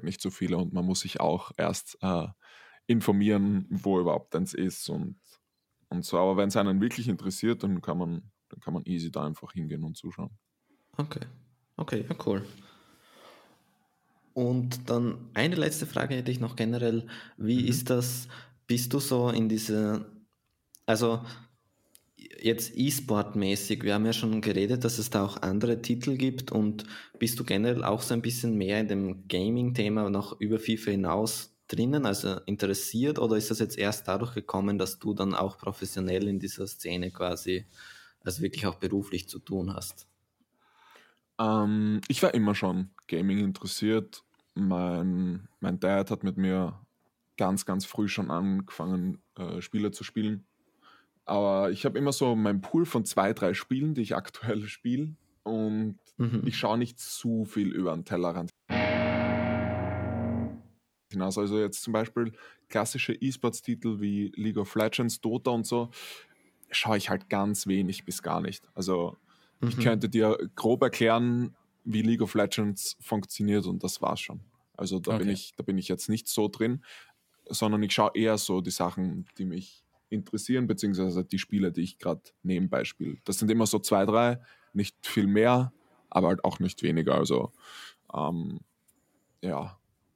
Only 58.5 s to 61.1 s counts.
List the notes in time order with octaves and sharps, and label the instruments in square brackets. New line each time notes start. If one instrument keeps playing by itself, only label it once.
[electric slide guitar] F#2 A#2 A#3 D#4